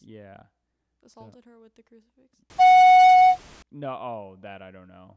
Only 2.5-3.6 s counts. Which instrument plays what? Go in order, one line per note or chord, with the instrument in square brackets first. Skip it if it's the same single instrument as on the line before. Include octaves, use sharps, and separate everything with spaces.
[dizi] F#5